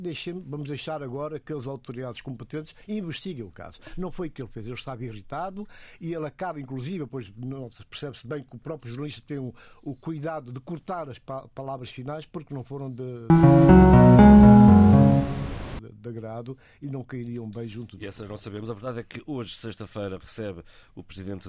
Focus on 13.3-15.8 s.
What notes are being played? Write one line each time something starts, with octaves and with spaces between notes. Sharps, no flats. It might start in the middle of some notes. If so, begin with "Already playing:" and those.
Already playing: E3
C#3
C#2 F#3
B2
C#2 G#3
B2
F#2
C#3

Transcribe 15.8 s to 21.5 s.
de, de, agrado e não cairiam bem junto. E essas não sabemos. A verdade é que hoje, sexta-feira, recebe o presidente